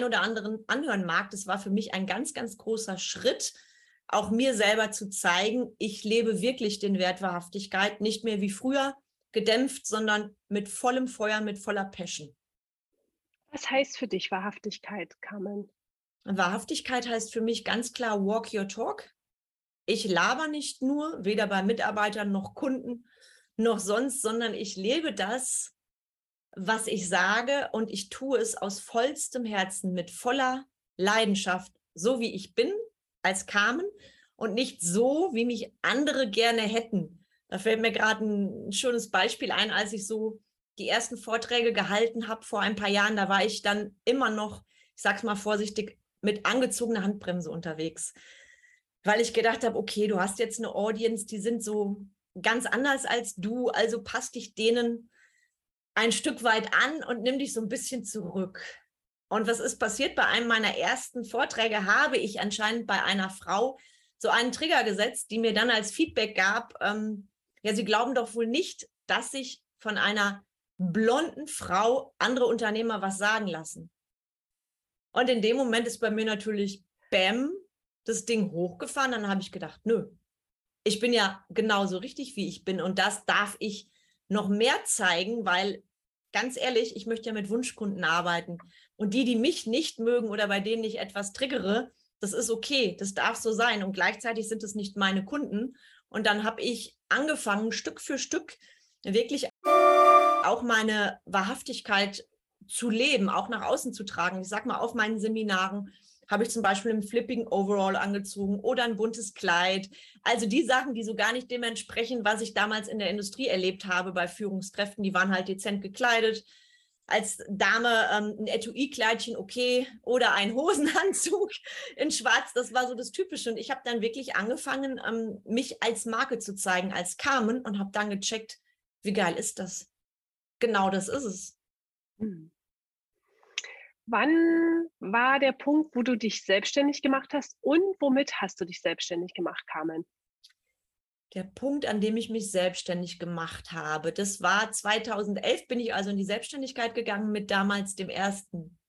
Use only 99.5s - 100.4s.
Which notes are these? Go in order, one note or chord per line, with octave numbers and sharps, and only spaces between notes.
D4 E4 F#4 F5 D6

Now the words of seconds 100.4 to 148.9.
auch meine Wahrhaftigkeit zu leben, auch nach außen zu tragen. Ich sag mal, auf meinen Seminaren habe ich zum Beispiel einen flippigen Overall angezogen oder ein buntes Kleid. Also die Sachen, die so gar nicht dementsprechend, was ich damals in der Industrie erlebt habe bei Führungskräften, die waren halt dezent gekleidet. als Dame ähm, ein Etui-Kleidchen okay oder ein Hosenanzug in Schwarz. Das war so das Typische. Und ich habe dann wirklich angefangen, ähm, mich als Marke zu zeigen, als Carmen und habe dann gecheckt, wie geil ist das? Genau das ist es. Hm. Wann war der Punkt, wo du dich selbstständig gemacht hast und womit hast du dich selbstständig gemacht, Carmen? Der Punkt, an dem ich mich selbstständig gemacht habe, das war 2011, bin ich also in die Selbstständigkeit gegangen mit damals dem ersten